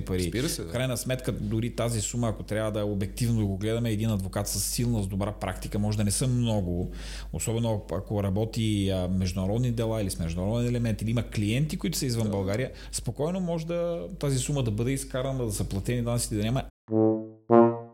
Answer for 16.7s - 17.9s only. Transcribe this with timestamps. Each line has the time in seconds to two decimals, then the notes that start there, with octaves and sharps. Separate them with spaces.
16.91 A2
17.51 A#2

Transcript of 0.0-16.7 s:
пари. се, да. крайна сметка, дори тази сума, ако трябва да обективно го гледаме, един адвокат с силна, с добра практика, може да не са много, особено ако работи международни дела или с международен елемент, или има клиенти, които са извън. България, спокойно може да тази сума да бъде изкарана, да са платени данъците, да няма